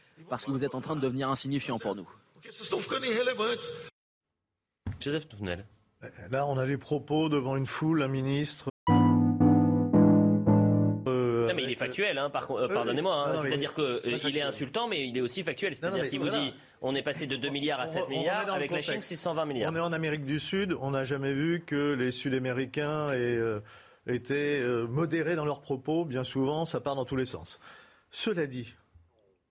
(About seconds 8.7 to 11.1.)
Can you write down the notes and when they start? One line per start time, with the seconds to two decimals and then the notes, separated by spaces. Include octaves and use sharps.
8.87 G#2 E3 B3 D4 B5
9.40 G#2 E3 B3 D4
9.93 A2 E3 G#3 D4
10.46 A2 E3 G#3 D4